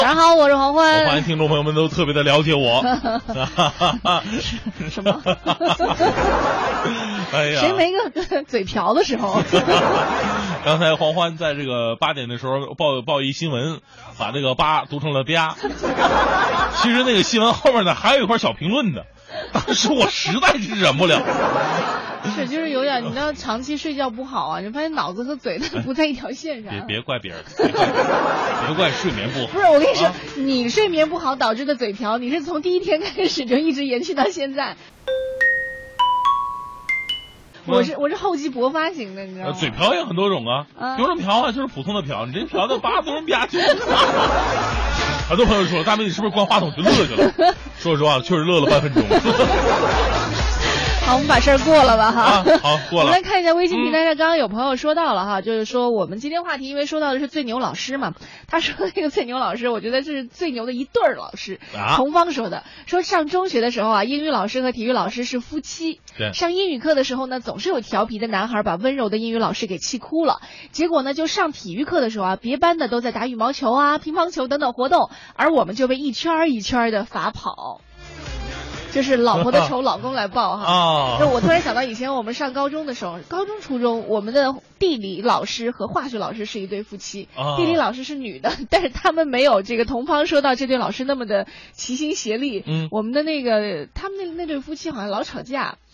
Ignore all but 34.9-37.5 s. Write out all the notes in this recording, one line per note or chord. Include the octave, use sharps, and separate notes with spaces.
C5
A#6
B5
C#6
C7
F#7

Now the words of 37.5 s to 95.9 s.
我是我是后期勃发型的，你知道吗？嘴瓢也很多种啊，有种瓢啊就是普通的瓢，你这瓢的叭不能吧唧。很多朋友说，大明你是不是关话筒去乐去了？说实话，确实乐了半分钟。好，我们把事儿过了吧，哈。啊、好，过了。我们来看一下微信平台上，刚刚有朋友说到了哈，就是说我们今天话题，因为说到的是最牛老师嘛，他说那个最牛老师，我觉得是最牛的一对儿老师。啊。童芳说的，说上中学的时候啊，英语老师和体育老师是夫妻。对。上英语课的时候呢，总是有调皮的男孩把温柔的英语老师给气哭了。结果呢，就上体育课的时候啊，别班的都在打羽毛球啊、乒乓球等等活动，而我们就被一圈一圈的罚跑。就是老婆的 仇，老公来报哈。啊！那我突然想到，以前我们上高中的时候，高中、初中，我们的地理老师和化学老师是一对夫妻。啊、地理老师是女的，但是他们没有这个同方说到这对老师那么的齐心协力。嗯，我们的那个他们那那对夫妻好像老吵架。